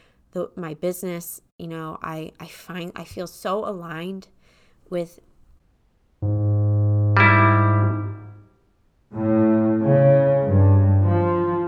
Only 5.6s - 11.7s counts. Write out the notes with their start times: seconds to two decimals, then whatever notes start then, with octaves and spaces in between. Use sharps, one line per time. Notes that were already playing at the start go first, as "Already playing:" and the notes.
6.22 G#2
7.17 G3 E4
9.14 A2
9.82 C#3
10.44 G2
11.03 F3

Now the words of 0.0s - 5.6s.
the, my business. You know, I, I find I feel so aligned with